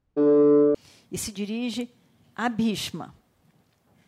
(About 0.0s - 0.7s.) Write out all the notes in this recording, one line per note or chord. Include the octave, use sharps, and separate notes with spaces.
D3